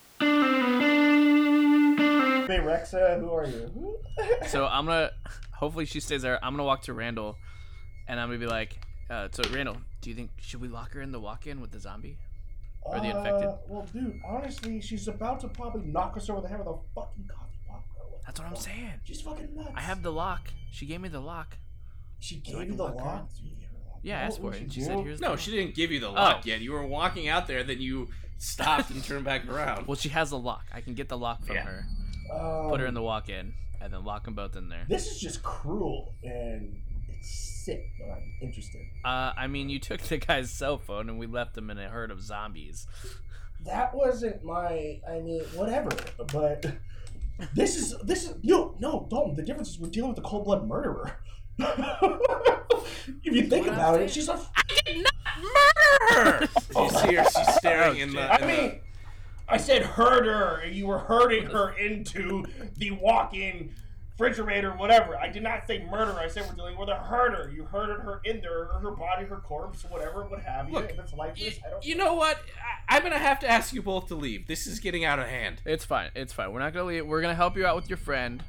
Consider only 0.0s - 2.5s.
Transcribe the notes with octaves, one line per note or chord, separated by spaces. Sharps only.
D4
C4
B3
D4
D4
C4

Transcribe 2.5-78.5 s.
Bebe Rexha, who are you? So I'm gonna. Hopefully she stays there. I'm gonna walk to Randall, and I'm gonna be like, uh, "So Randall, do you think should we lock her in the walk-in with the zombie?" Or the infected. Uh, well, dude, honestly, she's about to probably knock us over the head with a fucking coffee pot, bro. That's what I'm saying. She's fucking nuts. I have the lock. She gave me the lock. She So gave you the lock lock. Yeah, I No, asked for what it, and she she said, "Here's the No, lock." she didn't give you the lock Oh. yet. You were walking out there, then you stopped and turned back around. Well, she has the lock. I can get the lock from Yeah. her. Um, Put her in the walk-in, and then lock them both in there. This is just cruel and it's sick, but I'm interested. Uh, I mean, you took the guy's cell phone, and we left him in a herd of zombies. That wasn't my. I mean, whatever. But this is this is no no Dalton. The difference is we're dealing with a cold blood murderer. If you think about it, she's saying. she's a. Murder her! you see her? She's staring oh, in the. I in the- mean, I said herder, and you were herding her into the walk-in refrigerator, whatever. I did not say murder. I said we're dealing with a herder. You herded her in there, her body, her corpse, whatever, what have you. Look, if it's you, lifeless, I don't. you know what? I, I'm gonna have to ask you both to leave. This is getting out of hand. It's fine. It's fine. We're not gonna leave. We're gonna help you out with your friend.